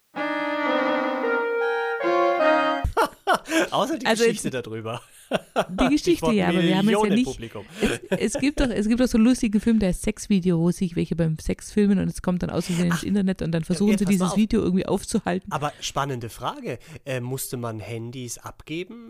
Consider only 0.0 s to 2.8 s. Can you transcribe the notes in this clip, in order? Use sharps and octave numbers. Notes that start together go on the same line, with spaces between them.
D4 D#4 G#5
B3 C4
A#4
G5 G#5
F4 C5 C#5 F5 G5
C#4 D#4 D#5 F5 G6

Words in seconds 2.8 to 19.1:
Außer die also Geschichte jetzt, darüber. Die Geschichte, ja, aber wir haben jetzt ja nicht. Es, es, gibt doch, es gibt doch so einen lustigen Film, der ist Sexvideo, wo sich welche beim Sex filmen und es kommt dann aus ins Internet und dann versuchen sie dieses Video irgendwie aufzuhalten. Aber spannende Frage. Äh, musste man Handys abgeben?